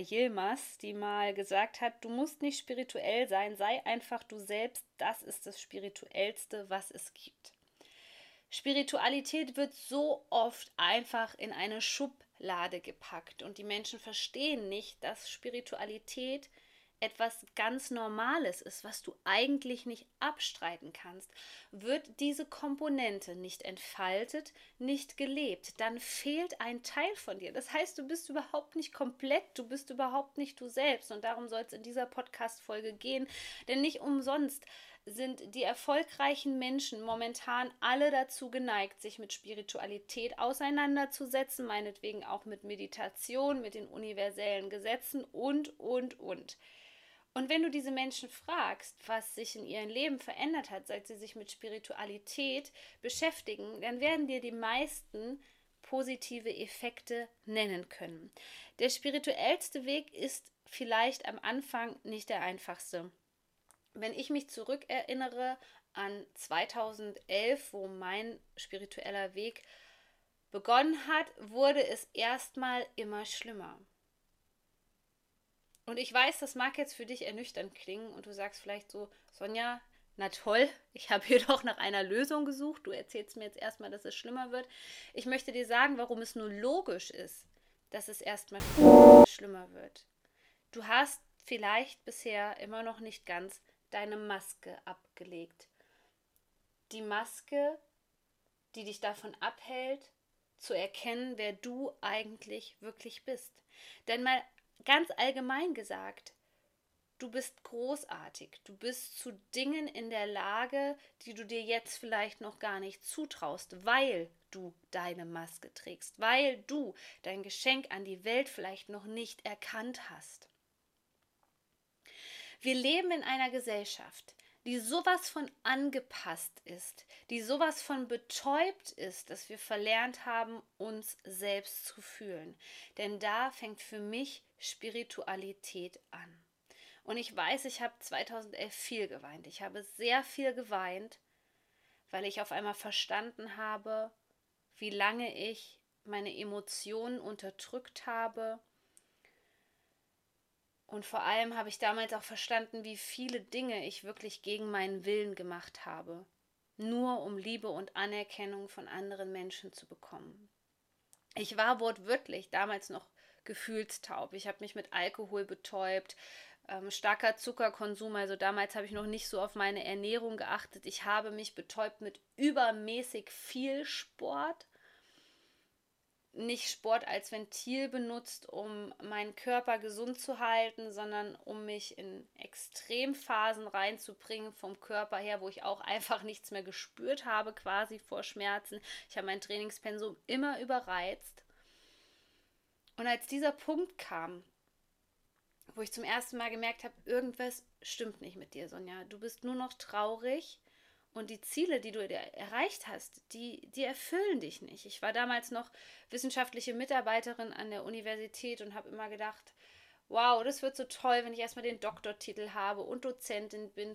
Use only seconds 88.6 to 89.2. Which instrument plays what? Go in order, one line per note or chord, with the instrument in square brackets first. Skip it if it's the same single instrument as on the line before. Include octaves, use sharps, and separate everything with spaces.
[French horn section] A#2 F#3 B3 [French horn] D4